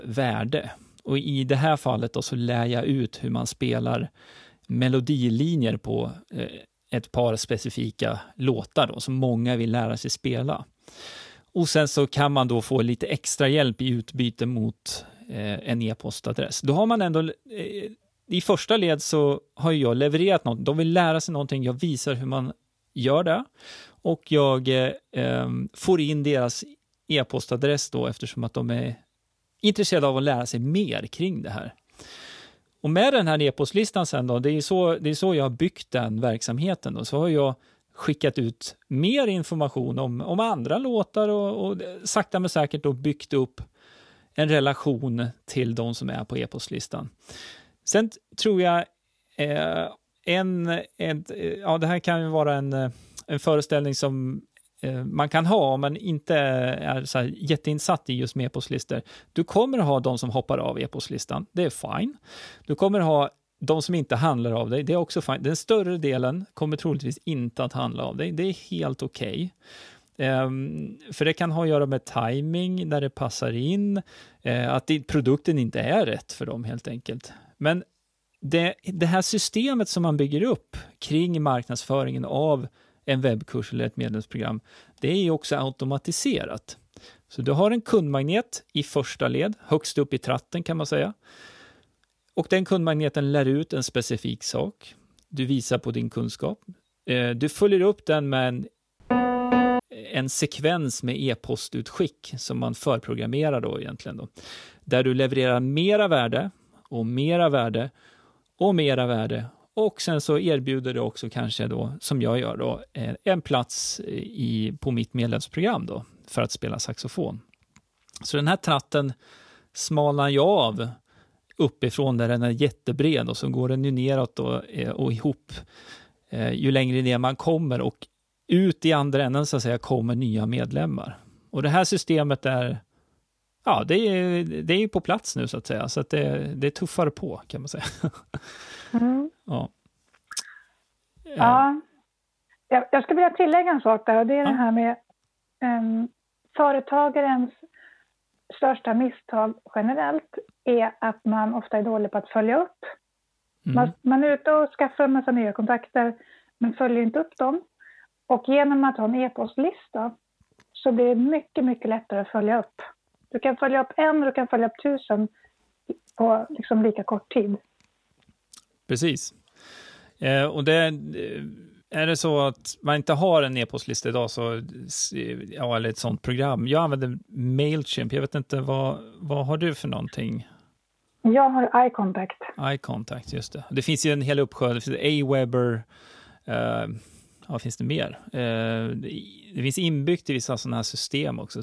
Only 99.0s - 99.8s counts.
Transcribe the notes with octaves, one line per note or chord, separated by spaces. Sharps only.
B3
B3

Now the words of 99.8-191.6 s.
en sekvens med e-postutskick som man förprogrammerar då egentligen. Då, där du levererar mera värde och mera värde och mera värde och sen så erbjuder det också kanske då, som jag gör då, eh, en plats eh, i, på mitt medlemsprogram då, för att spela saxofon. Så den här tratten smalnar jag av uppifrån där den är jättebred och så går den ju neråt och, eh, och ihop ju längre ner man kommer och ut i andra änden så att säga kommer nya medlemmar. Och det här systemet är Ja, det är, det är på plats nu så att säga, så att det, det tuffar på kan man säga. Mm. ja. ja. Jag, jag skulle vilja tillägga en sak där och det är ja. det här med um, företagarens största misstag generellt är att man ofta är dålig på att följa upp. Mm. Man, man, är ute och skaffar en massa nya kontakter, men följer inte upp dem. Och genom att ha en e-postlista så blir det mycket, mycket lättare att följa upp. Du kan följa upp en och du kan följa upp tusen på liksom lika kort tid. Precis. Eh, och det, är det så att man inte har en e-postlista idag, så, ja, eller ett sånt program. Jag använder Mailchimp. Jag vet inte, vad, vad har du för någonting? Jag har iContact. iContact, just det. Det finns ju en hel uppsjö. Det finns Aweber. Uh, vad finns det mer? Uh, det finns inbyggt i vissa sådana här system också.